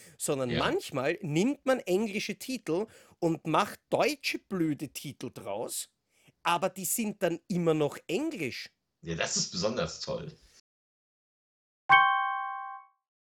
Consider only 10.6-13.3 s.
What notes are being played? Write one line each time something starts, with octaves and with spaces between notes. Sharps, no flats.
G5 C6 C#6 G6 C#7 G7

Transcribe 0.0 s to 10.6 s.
sondern Ja. manchmal nimmt man englische Titel und macht deutsche blöde Titel draus, aber die sind dann immer noch englisch. Ja, das ist besonders toll.